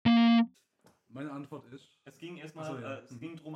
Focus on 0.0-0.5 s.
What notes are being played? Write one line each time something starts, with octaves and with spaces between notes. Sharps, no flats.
A#3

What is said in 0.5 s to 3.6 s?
meine Antwort ist, es ging erstmal, so, ja. äh, es ging darum,